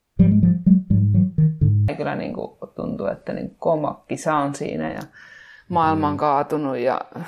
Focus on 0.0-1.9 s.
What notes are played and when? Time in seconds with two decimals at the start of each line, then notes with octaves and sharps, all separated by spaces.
0.19 G#2 F3 G3
0.31 G#3
0.43 F3 G3
0.66 F#3 G#3
0.90 G#2 F3 G3
1.14 E3 F#3
1.38 D#3
1.61 G#2 D3